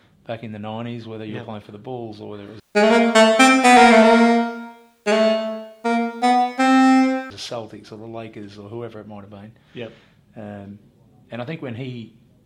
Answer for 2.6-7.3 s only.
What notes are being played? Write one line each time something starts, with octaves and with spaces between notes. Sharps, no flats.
G#3
A3
A#3
A3
C4
B3
A#3
A3
A#3
G#3
A3
A#3
B3
C4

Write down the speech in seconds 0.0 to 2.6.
back in the 90s, whether you were playing for the Bulls or whether it was